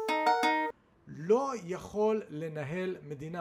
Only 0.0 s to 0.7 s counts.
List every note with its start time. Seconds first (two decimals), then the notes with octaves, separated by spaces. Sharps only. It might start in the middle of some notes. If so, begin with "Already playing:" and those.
Already playing: A4
0.08 D#4
0.26 A#4 F#5
0.43 D#4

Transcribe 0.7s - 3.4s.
לא יכול לנהל מדינה.